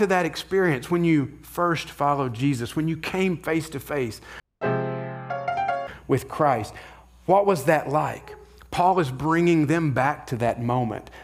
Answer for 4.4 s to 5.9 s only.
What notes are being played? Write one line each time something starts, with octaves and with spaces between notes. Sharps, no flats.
C3 F3 G#3 C5 E5
C#5 F5
F5
G5
C#5 F5